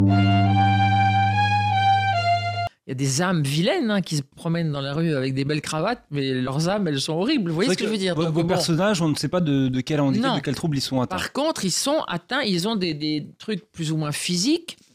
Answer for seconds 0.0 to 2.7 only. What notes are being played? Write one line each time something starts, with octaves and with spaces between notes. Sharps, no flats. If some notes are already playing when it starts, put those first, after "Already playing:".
Already playing: G#2 G3 D4
F5
G5
G#5
G5
F5